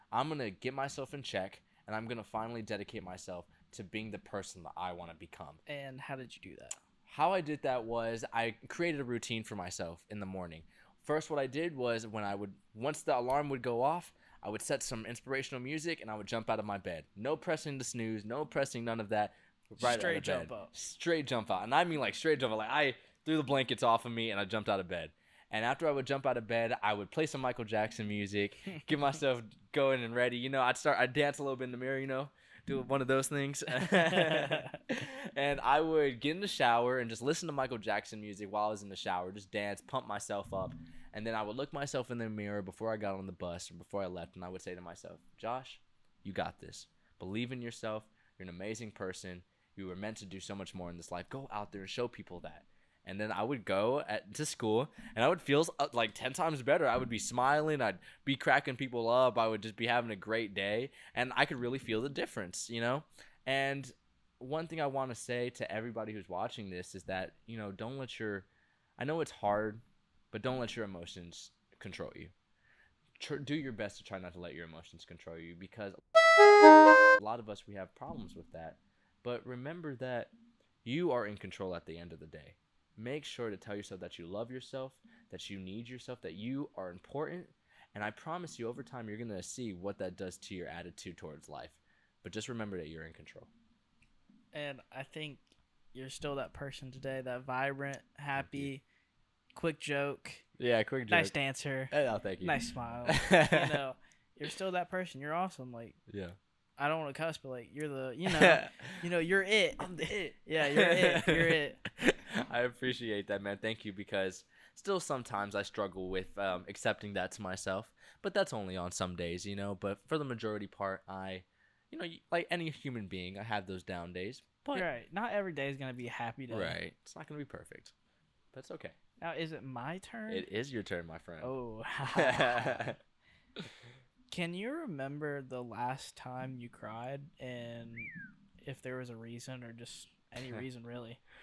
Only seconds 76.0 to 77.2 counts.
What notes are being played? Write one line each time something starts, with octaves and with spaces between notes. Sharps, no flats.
E5
G#4
D#4
C5